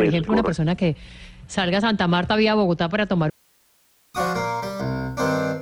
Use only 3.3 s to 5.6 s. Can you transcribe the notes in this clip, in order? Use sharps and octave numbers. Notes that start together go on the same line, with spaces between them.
F3 D4 F#4 D#6
A#2 A#3
G3
C2
G2 D#3 C4 D4